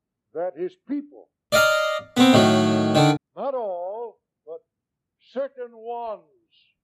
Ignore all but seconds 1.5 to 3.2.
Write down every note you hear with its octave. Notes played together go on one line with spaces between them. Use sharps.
D5 D#5 F5 A#5
B3 C4
A2 D#3 F#3
D3 D#3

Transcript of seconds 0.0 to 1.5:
that his people,